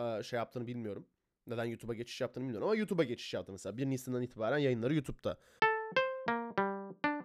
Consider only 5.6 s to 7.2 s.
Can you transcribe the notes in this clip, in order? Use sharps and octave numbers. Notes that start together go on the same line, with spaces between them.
A4
C5
A#3
G3
D4